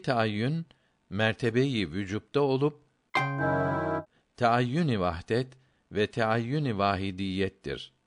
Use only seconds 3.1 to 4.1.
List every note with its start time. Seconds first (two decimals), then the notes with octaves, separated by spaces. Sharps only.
3.15 C#3 G5 C6
3.39 F#2 D#3 E4 D#5 G#5 G6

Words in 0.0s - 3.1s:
taayyün mertebeyi vücubda olup